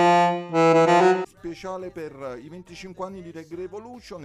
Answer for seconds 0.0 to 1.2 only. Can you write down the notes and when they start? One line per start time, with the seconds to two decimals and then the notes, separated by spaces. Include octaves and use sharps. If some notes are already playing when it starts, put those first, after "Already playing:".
Already playing: F3
0.52 E3
0.74 E3
0.86 F3
1.01 F#3